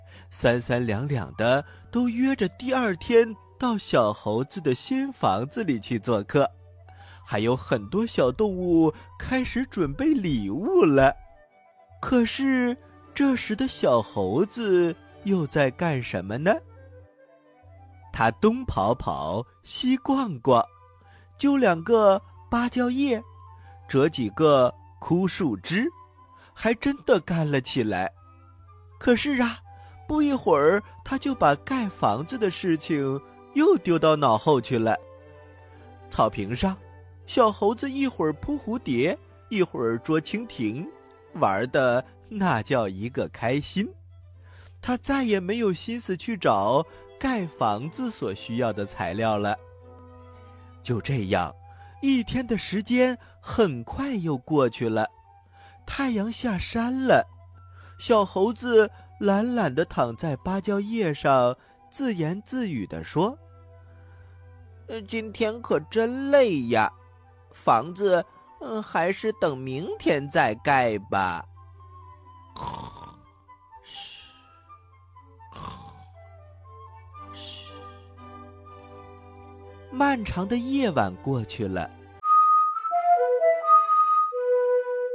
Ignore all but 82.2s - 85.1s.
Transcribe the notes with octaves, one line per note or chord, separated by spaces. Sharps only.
D#6
E6
F5
B4
E5
D#6
B4